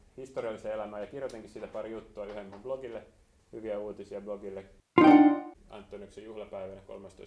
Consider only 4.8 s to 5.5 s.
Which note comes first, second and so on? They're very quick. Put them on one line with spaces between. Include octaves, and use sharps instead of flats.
F4 D#4 G5 D4 F#5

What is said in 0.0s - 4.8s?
historialliseen elämään ja kirjoitinkin siitä pari juttua yhden mun blogille, hyviä uutisia blogille